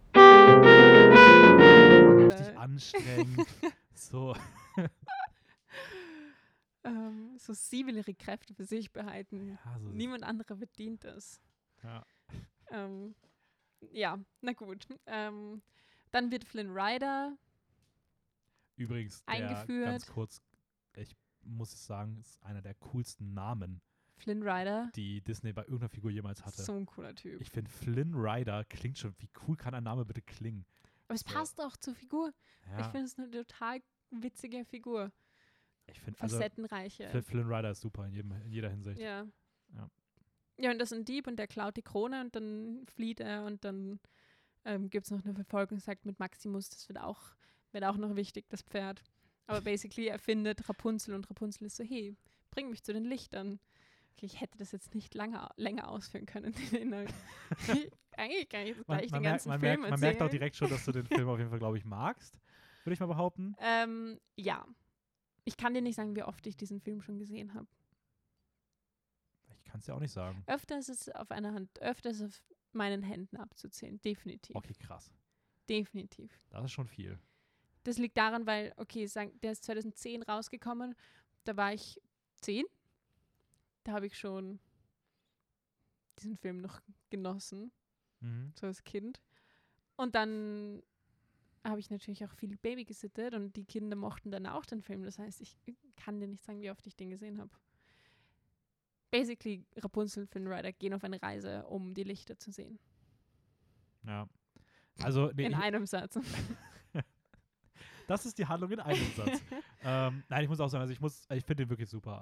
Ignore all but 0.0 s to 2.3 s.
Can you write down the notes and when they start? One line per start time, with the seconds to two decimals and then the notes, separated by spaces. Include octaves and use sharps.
0.15 B3 G4
0.31 G#3
0.47 C3
0.63 F3 A#4
0.79 B3
0.95 G#3
1.11 A#3 B4
1.27 F3
1.43 F#2
1.58 D3 A#4
1.75 A#3
1.91 F3
2.06 A#2